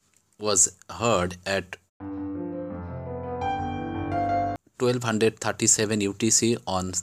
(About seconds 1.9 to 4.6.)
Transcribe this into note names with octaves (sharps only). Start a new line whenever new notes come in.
G2
G2
F3
C4
F2
C3
B3
B3
G1 G5
G1
E3
G1
C4 F5
C4 F5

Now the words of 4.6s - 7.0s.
twelve hundred thirty seven UTC on